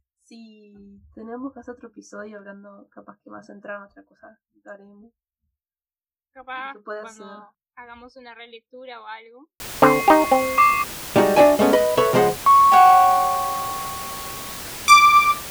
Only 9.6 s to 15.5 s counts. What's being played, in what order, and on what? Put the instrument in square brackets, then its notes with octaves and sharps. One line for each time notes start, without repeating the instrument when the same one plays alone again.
[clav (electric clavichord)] D3 C4 [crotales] C#6 C7
[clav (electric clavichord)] D#4 G4
C4
[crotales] C#6 D6 C7
[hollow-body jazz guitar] G3 G#3 D#4 F#4
D4 F4 F#4 D5 E5 G#5
G#3 A3 B3 C#4
B4 D#5 B5
A4 B4 C#5 E5
C#3 F3 G#3 G#4 C5 F#5
[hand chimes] C#6
[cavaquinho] G4 C#5 F#5
[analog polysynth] D6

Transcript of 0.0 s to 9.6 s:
si tenemos que hacer otro episodio hablando, capaz que más centrado en otra cosa, lo haremos. Capaz cuando hacer. hagamos una relectura o algo.